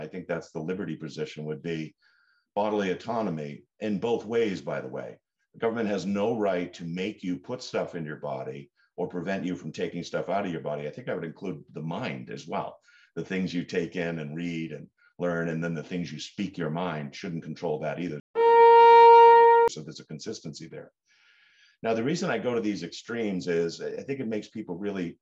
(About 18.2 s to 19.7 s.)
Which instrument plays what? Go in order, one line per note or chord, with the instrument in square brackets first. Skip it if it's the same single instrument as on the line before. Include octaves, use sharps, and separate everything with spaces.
[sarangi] A#4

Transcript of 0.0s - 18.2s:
I think that's the liberty position would be bodily autonomy in both ways, by the way. The government has no right to make you put stuff in your body or prevent you from taking stuff out of your body. I think I would include the mind as well. The things you take in and read and learn, and then the things you speak your mind shouldn't control that either.